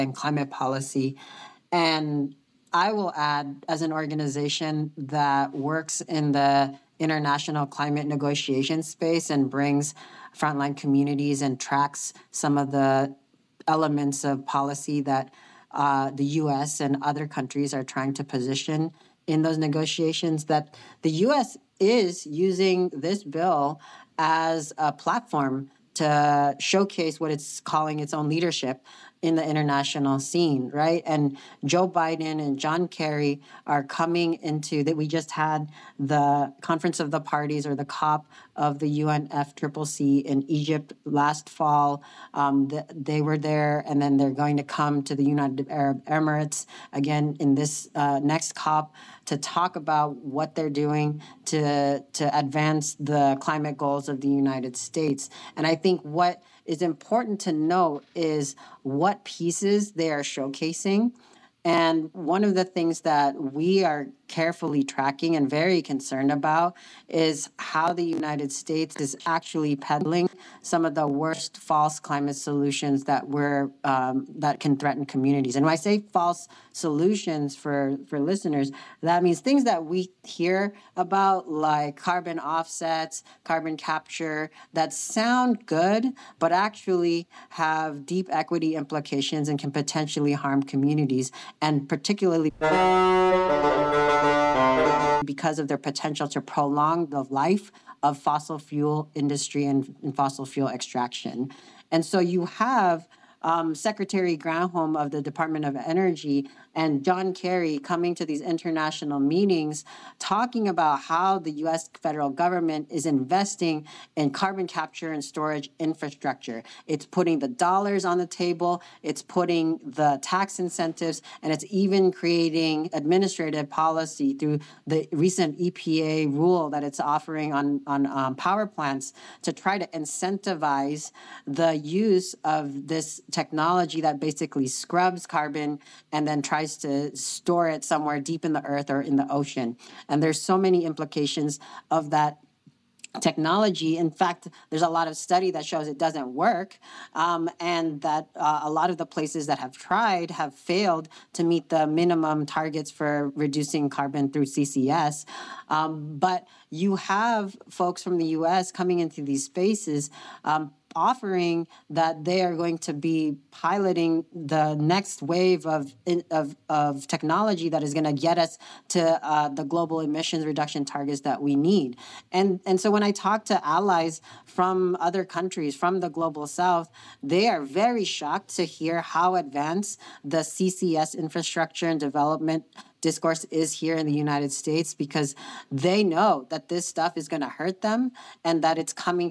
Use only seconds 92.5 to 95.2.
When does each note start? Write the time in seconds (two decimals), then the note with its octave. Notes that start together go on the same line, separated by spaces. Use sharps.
92.61 D#3
92.71 F#3
93.31 F#3
93.47 D3
93.62 D3
93.69 C3
93.76 D3
93.92 D3
94.08 D3
94.22 D3
94.53 C3
94.76 D#3
94.83 D3
94.99 D3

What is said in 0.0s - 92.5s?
and climate policy. And I will add, as an organization that works in the international climate negotiation space and brings frontline communities and tracks some of the elements of policy that uh, the US and other countries are trying to position in those negotiations, that the US is using this bill as a platform to showcase what it's calling its own leadership in the international scene, right? And Joe Biden and John Kerry are coming into that. We just had the Conference of the Parties or the COP of the UNFCCC in Egypt last fall. Um, the, they were there, and then they're going to come to the United Arab Emirates again in this uh, next COP to talk about what they're doing to to advance the climate goals of the United States. And I think what is important to note is what pieces they are showcasing. And one of the things that we are carefully tracking and very concerned about is how the United States is actually peddling some of the worst false climate solutions that were um, that can threaten communities. And when I say false solutions for for listeners, that means things that we hear about like carbon offsets, carbon capture that sound good, but actually have deep equity implications and can potentially harm communities, and particularly